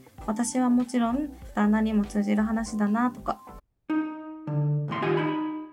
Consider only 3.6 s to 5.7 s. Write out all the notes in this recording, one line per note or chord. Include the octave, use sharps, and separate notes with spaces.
D#4
D3
B1 E2 A2 C6
D#3 F4 G4 D#5 F#5 G#5
D#4 B5